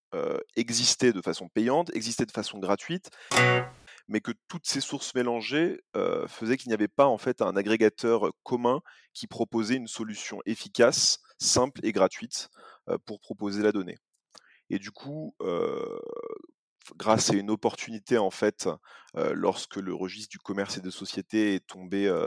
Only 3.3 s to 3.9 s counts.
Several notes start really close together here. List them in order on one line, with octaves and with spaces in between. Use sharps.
C#4 F#3 B2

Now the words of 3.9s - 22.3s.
mais que toutes ces sources mélangées euh, faisaient qu'il n'y avait pas en fait un agrégateur commun qui proposait une solution efficace, simple et gratuite euh, pour proposer la donnée. Et du coup, euh, grâce à une opportunité en fait, lorsque le registre du commerce et des sociétés est tombé